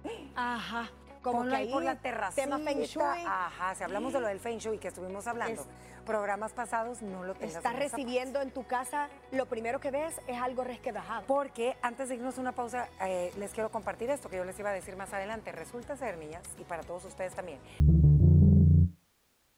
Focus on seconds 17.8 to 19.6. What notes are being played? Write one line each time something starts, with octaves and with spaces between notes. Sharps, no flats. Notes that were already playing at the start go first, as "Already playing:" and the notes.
Already playing: D2
E3
D3
F2 D3 F3
G3